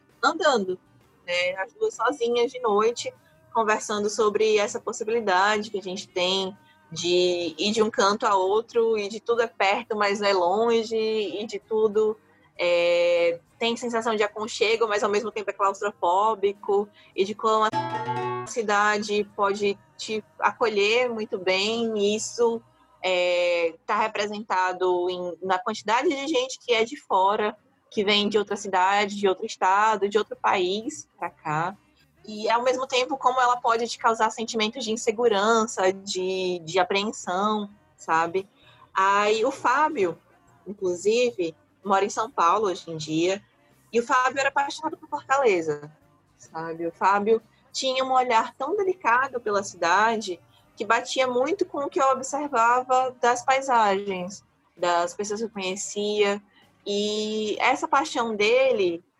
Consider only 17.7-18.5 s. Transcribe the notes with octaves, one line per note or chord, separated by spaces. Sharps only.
B2 E4
B2 A#4
B2
F#4
B2